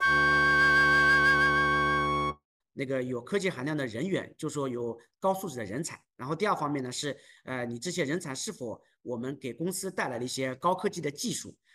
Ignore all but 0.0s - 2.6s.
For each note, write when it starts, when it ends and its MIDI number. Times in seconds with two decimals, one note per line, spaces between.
0.01 2.29 38
0.01 2.29 85
0.01 2.02 91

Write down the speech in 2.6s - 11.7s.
那个有科技含量的人员，就说有高素质的人才。然后第二方面呢是，呃，你这些人才是否我们给公司带来了一些高科技的技术，